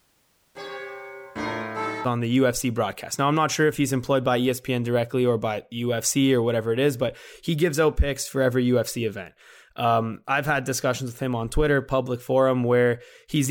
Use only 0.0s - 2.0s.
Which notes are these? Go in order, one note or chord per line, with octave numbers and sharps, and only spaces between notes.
C3 G4 C#5
A2 D4 F4 A#4
F#3 D#4 A4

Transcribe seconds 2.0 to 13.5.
on the UFC broadcast. Now I'm not sure if he's employed by ESPN directly or by UFC or whatever it is, but he gives out picks for every UFC event. Um, I've had discussions with him on Twitter, public forum, where he's